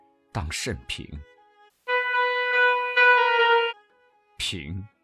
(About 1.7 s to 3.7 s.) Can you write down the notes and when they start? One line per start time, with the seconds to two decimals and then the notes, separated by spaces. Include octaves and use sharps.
1.88 B4
2.13 B4
2.53 B4
2.97 B4
3.17 A#4
3.39 A#4